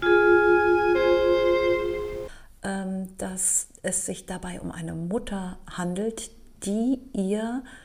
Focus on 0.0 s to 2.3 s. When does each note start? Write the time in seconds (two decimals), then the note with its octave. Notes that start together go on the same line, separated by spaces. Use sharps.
0.02 F4 G#4 G#5
0.95 C5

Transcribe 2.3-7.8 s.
ähm, dass es sich dabei um eine Mutter handelt, die ihr